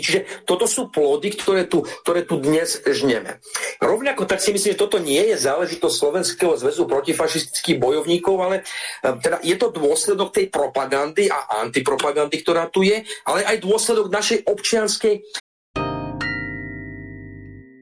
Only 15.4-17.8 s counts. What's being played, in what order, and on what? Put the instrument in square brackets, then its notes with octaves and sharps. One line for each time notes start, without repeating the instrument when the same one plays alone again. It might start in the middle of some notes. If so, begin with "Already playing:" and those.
[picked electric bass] G1 D#3 D4 [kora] C3 A#3 [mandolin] D#5
[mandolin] F6 [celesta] A#6 B6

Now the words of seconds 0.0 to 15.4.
Čiže toto sú plody, ktoré tu, ktoré tu dnes žneme. Rovnako tak si myslím, že toto nie je záležitosť Slovenského zväzu protifašistických bojovníkov, ale e, teda je to dôsledok tej propagandy a antipropagandy, ktorá tu je, ale aj dôsledok našej občianskej